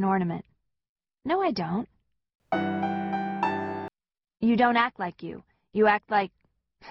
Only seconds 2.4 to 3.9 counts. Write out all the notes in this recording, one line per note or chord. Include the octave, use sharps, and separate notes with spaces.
G1 G2 E3 G3 F#5
G5
G5
G1 G2 E3 G3 A5